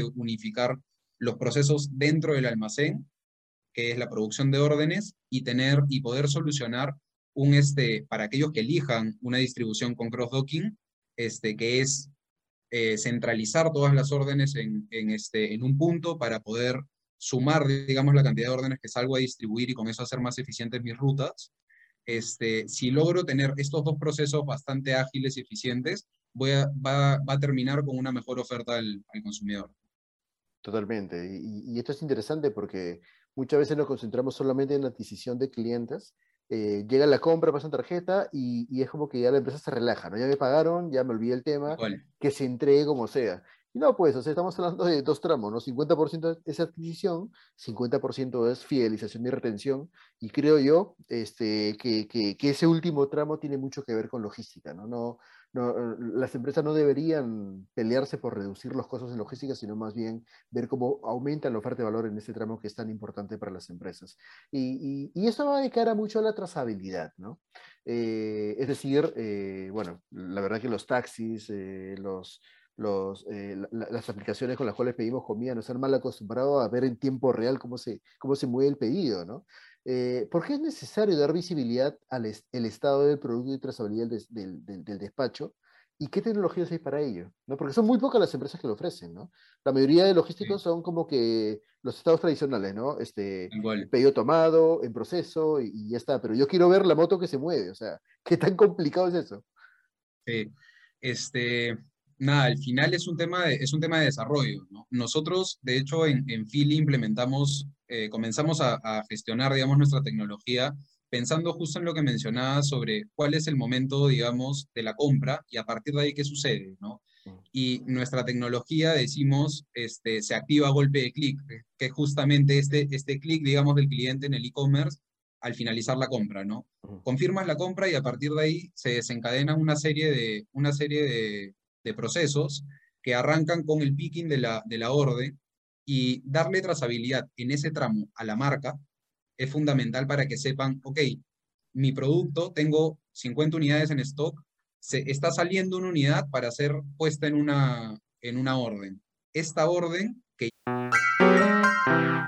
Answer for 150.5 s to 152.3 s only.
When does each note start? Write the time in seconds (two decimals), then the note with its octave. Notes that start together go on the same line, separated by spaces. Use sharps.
150.67 B2
150.92 E6 F6 G6 B6 C#7
151.20 F#3 B3 G4 G#4 C#5
151.37 G#3 D5 E6 A#6
151.63 C6 F6 G6
151.87 C3 E3